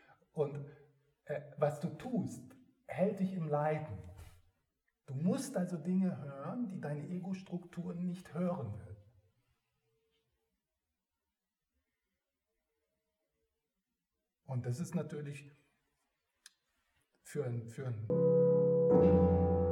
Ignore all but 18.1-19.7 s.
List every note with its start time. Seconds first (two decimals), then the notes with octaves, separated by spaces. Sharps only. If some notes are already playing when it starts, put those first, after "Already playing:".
Already playing: C#3 F3 G#3 B4
18.90 F2 D3 F#3 B4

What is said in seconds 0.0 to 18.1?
und äh, was du tust, hält dich im Leiden. Du musst also Dinge hören, die deine Ego-Struktur nicht hören will. Und das ist natürlich für einen, für